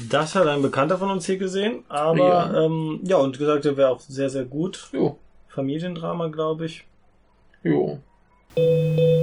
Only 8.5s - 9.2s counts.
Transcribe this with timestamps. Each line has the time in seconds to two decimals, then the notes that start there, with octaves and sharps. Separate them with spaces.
8.57 D#3 B4
8.98 B4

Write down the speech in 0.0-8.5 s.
Das hat ein Bekannter von uns hier gesehen, aber Ja. ja, ähm, ja und gesagt, der wäre auch sehr, sehr gut. Jo, Familiendrama, glaube ich. jo.